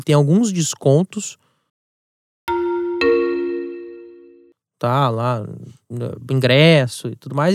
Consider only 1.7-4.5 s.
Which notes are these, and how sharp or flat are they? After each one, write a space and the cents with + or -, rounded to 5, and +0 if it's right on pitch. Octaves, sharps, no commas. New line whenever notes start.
F4 +0 A#5 +0
C#4 +10 F4 +0 A#4 +0